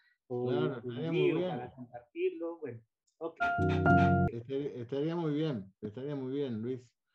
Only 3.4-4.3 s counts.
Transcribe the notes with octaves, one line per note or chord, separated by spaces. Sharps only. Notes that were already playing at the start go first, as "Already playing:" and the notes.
Already playing: F5 F6
F#2 D#3 F#3
F#2 C#3 F3 F5 F6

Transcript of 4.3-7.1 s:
Estaría, estaría muy bien, estaría muy bien, Luis.